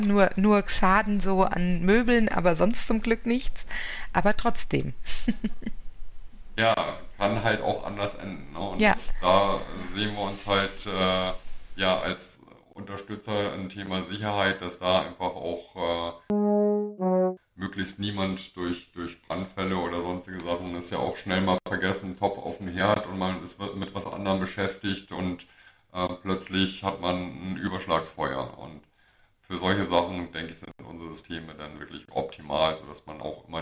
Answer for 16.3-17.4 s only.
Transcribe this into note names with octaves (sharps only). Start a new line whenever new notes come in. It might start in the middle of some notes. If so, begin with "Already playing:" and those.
Already playing: G#3
F#3